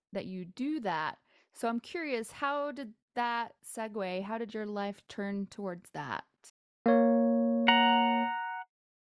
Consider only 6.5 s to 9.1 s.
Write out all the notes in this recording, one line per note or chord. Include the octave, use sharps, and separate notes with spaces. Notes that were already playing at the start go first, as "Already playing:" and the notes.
A#3 C#5
F#5 A#5